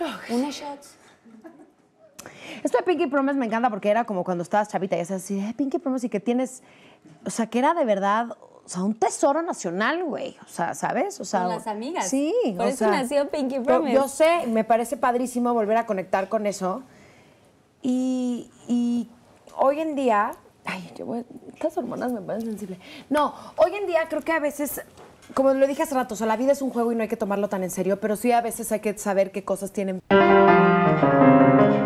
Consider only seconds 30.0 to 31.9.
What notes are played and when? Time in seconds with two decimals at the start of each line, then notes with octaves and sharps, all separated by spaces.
30.11 G3 G4
30.20 F4
30.29 G3 G4
30.48 F3 F4
30.85 D#3 D#4
31.03 C#3 C#4
31.21 C3 C4
31.40 C3 C4
31.59 G#3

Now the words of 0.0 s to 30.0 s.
Unos shots. Esto de Pinky Promise me encanta porque era como cuando estabas chavita y hacías así, "Eh, Pinky Promise y que tienes, o sea, que era de verdad, o sea, un tesoro nacional, güey. O sea, ¿sabes? O sea, Con las amigas. Sí. Por o eso sea, nació Pinky Promise. Yo sé, me parece padrísimo volver a conectar con eso. Y, y hoy en día, ay, yo voy- estas hormonas me ponen sensible. No, hoy en día creo que a veces, como lo dije hace rato, o sea, la vida es un juego y no hay que tomarlo tan en serio, pero sí a veces hay que saber qué cosas tienen